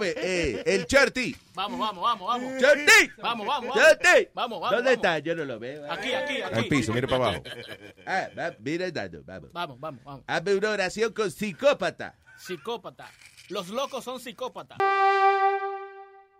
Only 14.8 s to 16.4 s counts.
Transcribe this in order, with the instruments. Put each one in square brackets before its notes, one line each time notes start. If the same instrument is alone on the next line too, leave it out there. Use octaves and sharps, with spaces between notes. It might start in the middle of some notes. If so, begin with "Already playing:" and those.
Already playing: [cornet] G4